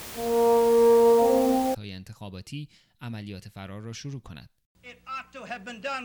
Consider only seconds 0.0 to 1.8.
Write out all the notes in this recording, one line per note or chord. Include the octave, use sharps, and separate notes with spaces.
A#3
C4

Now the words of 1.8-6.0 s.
های انتخاباتی عملیات فرار را شروع کند.